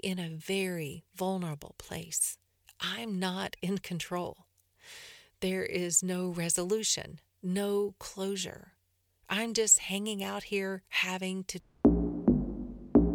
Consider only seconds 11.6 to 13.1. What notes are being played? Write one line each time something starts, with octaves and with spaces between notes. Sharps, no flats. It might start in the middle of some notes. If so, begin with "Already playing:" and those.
A#1
G1
A#1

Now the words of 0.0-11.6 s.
in a very vulnerable place. I'm not in control. There is no resolution, no closure. I'm just hanging out here having to